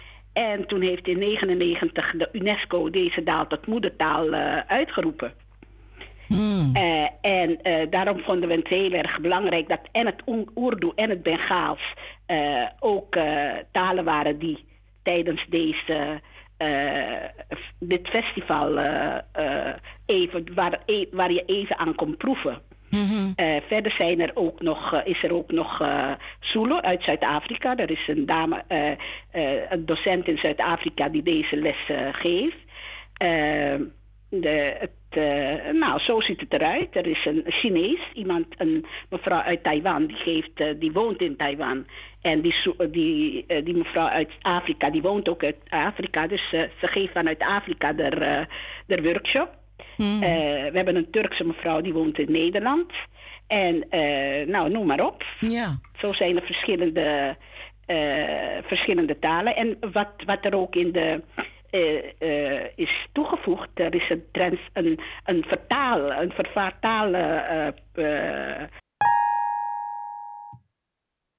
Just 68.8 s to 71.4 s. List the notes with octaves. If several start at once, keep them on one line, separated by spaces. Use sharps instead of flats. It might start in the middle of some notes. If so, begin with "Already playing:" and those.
G#5 A#5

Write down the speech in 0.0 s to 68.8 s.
En toen heeft in 1999 de UNESCO deze taal tot moedertaal uitgeroepen. Hmm. Uh, en uh, daarom vonden we het heel erg belangrijk dat en het Urdu en het Bengaals uh, ook talen waren die tijdens deze, dit festival even, waar, e, waar je even aan kon proeven. Mm-hmm. verder zijn er ook nog, is er ook nog Zulu uit Zuid-Afrika. Er is een dame, een docent in Zuid-Afrika die deze les geeft. De, het eh, nou, zo ziet het eruit. Er is een Chinees, iemand, een mevrouw uit Taiwan, die, geeft, eh, die woont in Taiwan. En die, zo- die, eh, die mevrouw uit Afrika, die woont ook uit Afrika. Dus eh, ze geeft vanuit Afrika de, eh, de workshop. Hmm. Eh, we hebben een Turkse mevrouw die woont in Nederland. En eh, nou, noem maar op. Ja. Zo zijn er verschillende, eh, verschillende talen. En wat, wat er ook in de eh, eh, is toegevoegd, er is een, trans, een, een vertaal, een vervaartaal eh, eh,